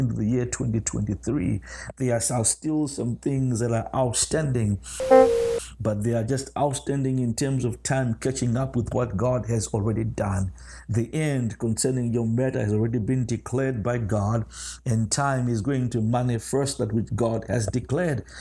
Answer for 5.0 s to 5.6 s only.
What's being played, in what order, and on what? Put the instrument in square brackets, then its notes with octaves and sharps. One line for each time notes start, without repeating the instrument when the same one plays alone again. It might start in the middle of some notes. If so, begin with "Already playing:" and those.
Already playing: [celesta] C5
[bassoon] C4 [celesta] A#4